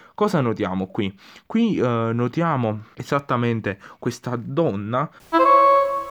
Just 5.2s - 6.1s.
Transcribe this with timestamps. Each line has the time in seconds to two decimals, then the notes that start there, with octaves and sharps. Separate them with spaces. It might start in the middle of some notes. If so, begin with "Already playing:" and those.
5.33 E4
5.39 C5
5.45 C#5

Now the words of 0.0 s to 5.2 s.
Cosa notiamo qui? Qui eh, notiamo esattamente questa donna